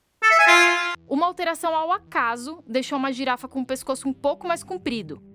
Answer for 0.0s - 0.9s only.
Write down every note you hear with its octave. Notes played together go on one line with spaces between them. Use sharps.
A4
E5
G#5
F4